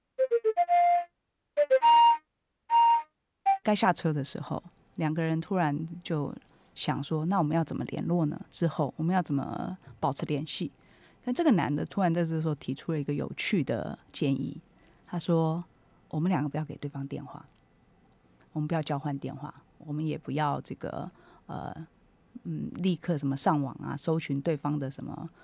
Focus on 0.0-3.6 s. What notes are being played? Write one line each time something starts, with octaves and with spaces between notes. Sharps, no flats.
C5
A#4
A4
F5
F5
D5
C5
A#5
A#5
G5